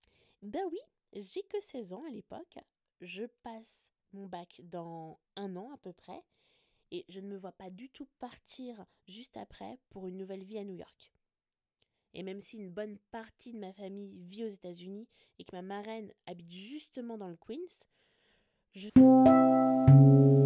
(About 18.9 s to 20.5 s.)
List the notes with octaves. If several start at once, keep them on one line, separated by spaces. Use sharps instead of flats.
C4
E5
C#3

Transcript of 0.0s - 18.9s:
Ben oui, j'ai que 16 ans à l'époque, je passe mon bac dans un an à peu près, et je ne me vois pas du tout partir juste après pour une nouvelle vie à New York. Et même si une bonne partie de ma famille vit aux États-Unis et que ma marraine habite justement dans le Queens, je